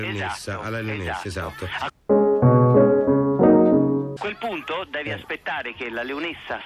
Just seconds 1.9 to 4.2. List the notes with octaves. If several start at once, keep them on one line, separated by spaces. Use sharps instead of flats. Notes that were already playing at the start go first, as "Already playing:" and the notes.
G#3 C#4
B2
G#3 C#4
C#3
F#3 A#3 D#4
C#3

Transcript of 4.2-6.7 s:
quel punto devi aspettare che la leonessa